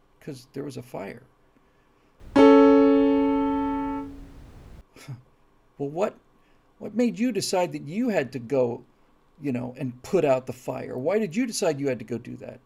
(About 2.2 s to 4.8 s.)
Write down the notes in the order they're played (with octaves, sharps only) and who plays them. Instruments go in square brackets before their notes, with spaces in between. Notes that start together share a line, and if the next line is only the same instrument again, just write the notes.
[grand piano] C#4 A4